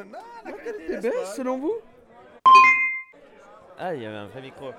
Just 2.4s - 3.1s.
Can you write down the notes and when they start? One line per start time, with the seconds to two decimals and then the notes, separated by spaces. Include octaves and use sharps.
2.46 C6
2.55 D#7
2.64 C7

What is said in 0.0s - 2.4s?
Non, la qualité baisse selon vous?